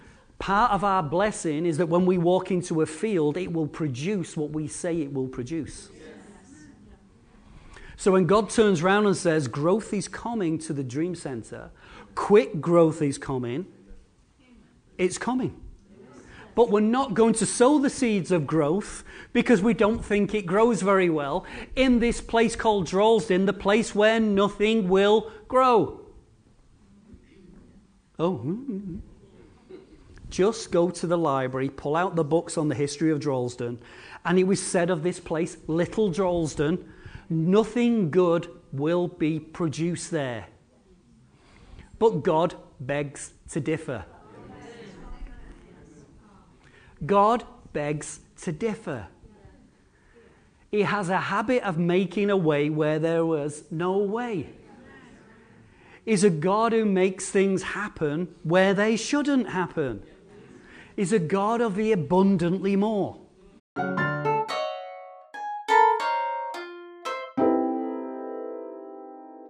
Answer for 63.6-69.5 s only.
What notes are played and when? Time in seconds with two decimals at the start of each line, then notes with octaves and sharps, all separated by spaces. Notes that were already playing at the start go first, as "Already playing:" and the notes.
63.76 C#3 F#3 C#4 F#5 F6
63.97 D2 C6 F6 A6
64.25 A4
64.49 C#5 D#5 E5 F#5
65.34 G#5
65.68 A4 A#4 A5 B5
66.00 D#4 C5 C#5 F5
66.54 F4
67.05 C5 E5
67.37 C4 D#4 E4 G4 A4 B4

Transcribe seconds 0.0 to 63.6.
Part of our blessing is that when we walk into a field, it will produce what we say it will produce. So when God turns around and says, Growth is coming to the dream center, quick growth is coming, it's coming. But we're not going to sow the seeds of growth because we don't think it grows very well in this place called Droylsden, the place where nothing will grow. Oh, mm-hmm. just go to the library, pull out the books on the history of Droylsden, and it was said of this place, Little Droylsden, nothing good will be produced there. But God begs to differ. God begs to differ. He has a habit of making a way where there was no way. He's a God who makes things happen where they shouldn't happen. He's a God of the abundantly more.